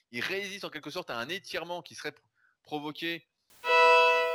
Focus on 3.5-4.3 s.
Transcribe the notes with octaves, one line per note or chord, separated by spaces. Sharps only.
B4 E5